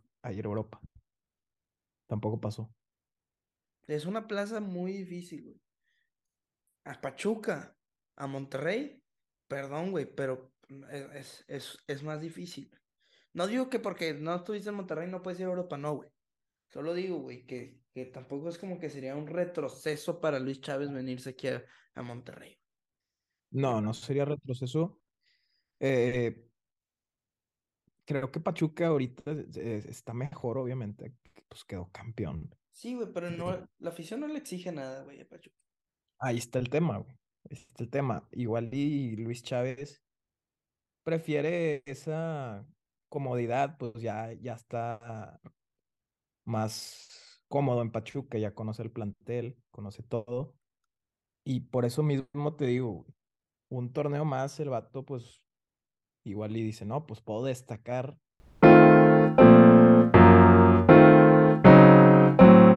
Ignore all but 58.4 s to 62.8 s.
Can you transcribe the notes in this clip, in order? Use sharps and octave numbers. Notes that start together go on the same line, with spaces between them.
D#3 A3 C4 F4
A#2 F3 A3 C4
F#2 F3 A#3
D#3 A3 C4 F4
C#3 F#3 C4 D#4
A2 F#3 C4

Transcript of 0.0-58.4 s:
a ir a Europa. Tampoco pasó. Es una plaza muy difícil, güey. A Pachuca, a Monterrey, perdón, güey, pero es, es, es, más difícil. No digo que porque no estuviste en Monterrey no puedes ir a Europa, no, güey. Solo digo, güey, que, que tampoco es como que sería un retroceso para Luis Chávez venirse aquí a, a Monterrey. No, no sería retroceso. Eh, creo que Pachuca ahorita es- es- está mejor, obviamente, pues quedó campeón. Sí, güey, pero Eh, no, la afición no le exige nada, güey, a Pachuca. ahí está el tema, güey. Ahí está el tema. Igual y Luis Chávez prefiere esa comodidad, pues ya, ya está más cómodo en Pachuca, ya conoce el plantel, conoce todo. Y por eso mismo te digo, güey, un torneo más, el vato, pues igual y dice, no, pues puedo destacar